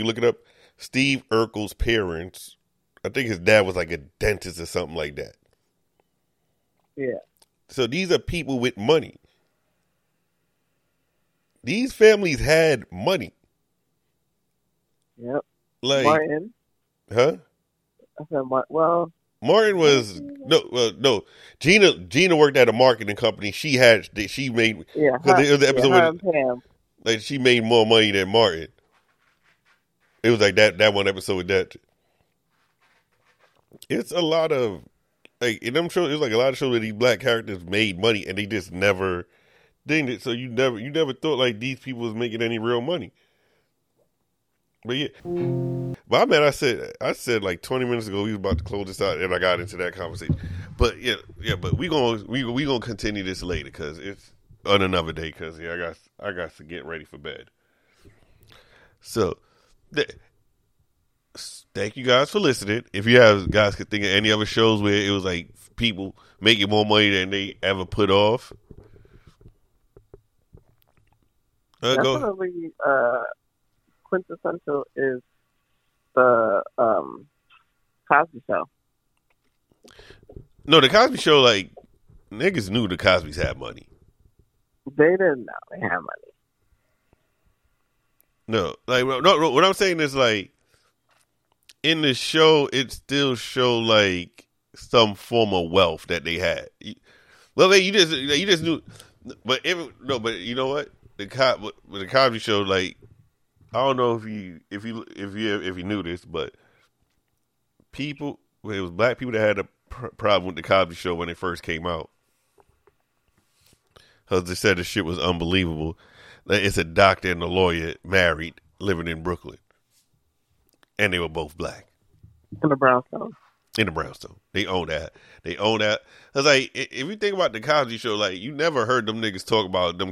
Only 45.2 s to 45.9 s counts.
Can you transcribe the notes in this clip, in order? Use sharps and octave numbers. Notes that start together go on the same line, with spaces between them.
F3
C3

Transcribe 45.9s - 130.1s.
but I mean, I said, I said like 20 minutes ago we was about to close this out, and I got into that conversation. But yeah, yeah, but we gonna we we gonna continue this later because it's on another day. Because yeah, I got I got to get ready for bed. So, th- thank you guys for listening. If you have guys could think of any other shows where it was like people making more money than they ever put off, uh, go. Definitely, uh, quintessential is the um, Cosby Show. No, the Cosby Show, like niggas knew the Cosby's had money. They didn't know they had money. No, like no, no, what I'm saying is like in the show, it still show like some form of wealth that they had. Well, like, you just you just knew, but every, no, but you know what? The Co- with the Cosby Show, like I don't know if you if you if you if you knew this, but people it was black people that had a pr- problem with the Cosby Show when it first came out. Because they said the shit was unbelievable. It's a doctor and a lawyer married, living in Brooklyn, and they were both black In the brownstone. in the brownstone. They own that. They own that. Was like, if you think about the Cosby Show, like you never heard them niggas talk about them